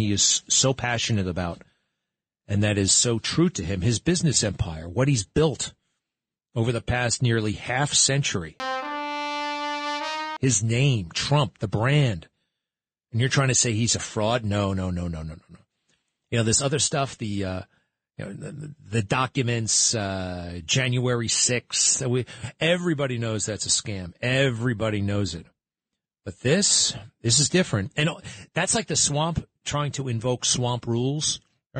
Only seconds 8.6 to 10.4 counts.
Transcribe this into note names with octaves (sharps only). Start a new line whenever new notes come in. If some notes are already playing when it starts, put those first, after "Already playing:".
Already playing: C4
D4
D#4